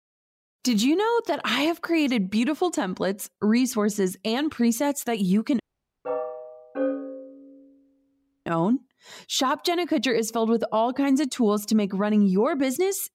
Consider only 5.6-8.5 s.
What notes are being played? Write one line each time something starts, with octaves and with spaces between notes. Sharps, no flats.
G#4 B4 D#5 G5 A#5 D6
C#4 G4 A4 C5 D5 D#6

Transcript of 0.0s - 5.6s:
Did you know that I have created beautiful templates, resources, and presets that you can